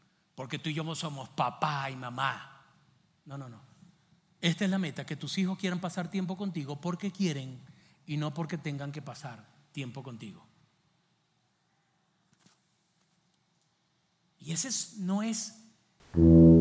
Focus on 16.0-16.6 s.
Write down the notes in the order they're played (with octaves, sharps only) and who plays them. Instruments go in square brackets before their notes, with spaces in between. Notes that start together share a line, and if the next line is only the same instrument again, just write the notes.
[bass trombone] E2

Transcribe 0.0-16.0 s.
porque tú y yo somos papá y mamá. No, no, no. Esta es la meta, que tus hijos quieran pasar tiempo contigo porque quieren y no porque tengan que pasar tiempo contigo. Y ese no es,